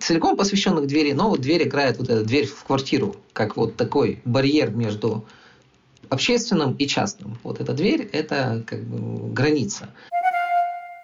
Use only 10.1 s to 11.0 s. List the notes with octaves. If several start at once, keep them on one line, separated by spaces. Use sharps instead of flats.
F5
F#5
F5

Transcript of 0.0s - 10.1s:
целиком посвященных двери, но вот дверь играет вот эта дверь в квартиру, как вот такой барьер между общественным и частным. Вот эта дверь– это как бы граница.